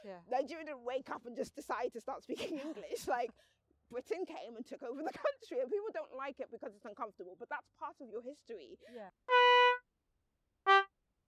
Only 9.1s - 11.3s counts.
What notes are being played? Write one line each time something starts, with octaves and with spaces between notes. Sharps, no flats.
B4
G4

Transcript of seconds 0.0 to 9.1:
Yeah. Nigeria didn't wake up and just decide to start speaking English. Like, Britain came and took over the country, and people don't like it because it's uncomfortable, but that's part of your history, Yes.